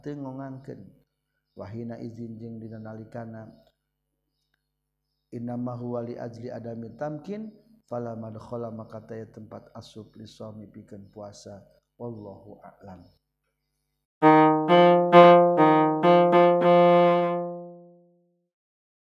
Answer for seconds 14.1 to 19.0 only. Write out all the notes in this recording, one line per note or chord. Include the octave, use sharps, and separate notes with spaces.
D#3
F3
F3
D#3
F3
F3
F3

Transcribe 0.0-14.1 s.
teu ngongangkeun wahina izin jeung dina nalikana inna ma huwa li ajli adami tamkin fala madkhala maka taya tempat asub li suami pikeun puasa. Wallahu a'lam.